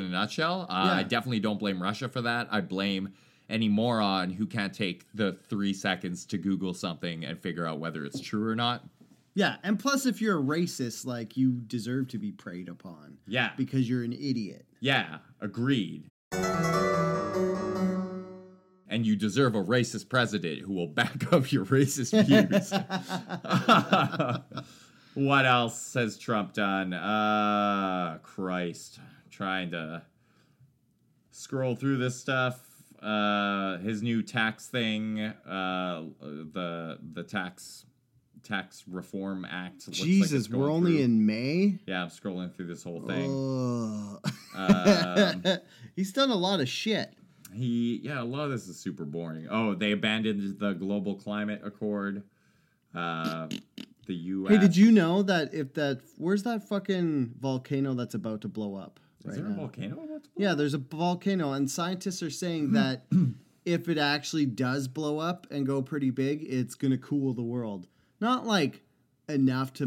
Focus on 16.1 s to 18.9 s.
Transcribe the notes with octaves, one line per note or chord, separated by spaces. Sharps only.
F#2 F#5 A5
E5 G#5
E3
C#5 E5
F#2 B4 D5
E3
G#2
F#3
G#2
F#3